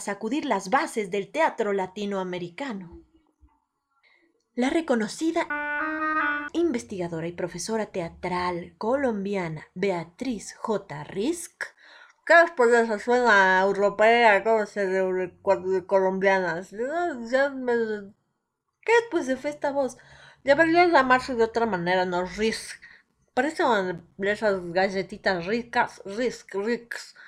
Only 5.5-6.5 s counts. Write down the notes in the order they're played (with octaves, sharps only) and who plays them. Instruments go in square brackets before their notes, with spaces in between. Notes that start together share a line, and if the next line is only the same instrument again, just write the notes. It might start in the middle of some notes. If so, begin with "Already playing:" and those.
Already playing: [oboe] D4
D#4
D#4
D#4
D4